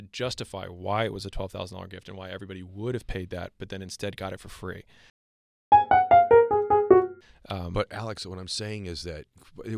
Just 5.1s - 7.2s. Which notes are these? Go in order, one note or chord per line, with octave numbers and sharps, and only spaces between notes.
G#5
F#5
F5
A#4
G#4
G#4
F#4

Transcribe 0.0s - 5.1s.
justify why it was a twelve thousand dollar gift and why everybody would have paid that, but then instead got it for free.